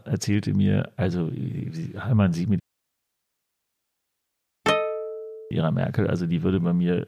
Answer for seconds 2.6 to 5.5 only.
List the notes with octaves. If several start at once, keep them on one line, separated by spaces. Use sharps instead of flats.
A4 D#5